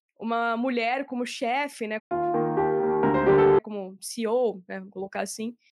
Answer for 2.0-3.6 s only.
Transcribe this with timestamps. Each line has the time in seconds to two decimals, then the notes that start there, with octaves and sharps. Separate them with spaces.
2.11 D#2 F4
2.34 D#3 A#3
2.57 D#2 G4
2.80 D#3 A#3
3.03 D2 A#4
3.14 C5
3.26 D3 G3 A#3 G4
3.38 A4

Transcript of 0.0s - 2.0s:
uma mulher como chefe, né?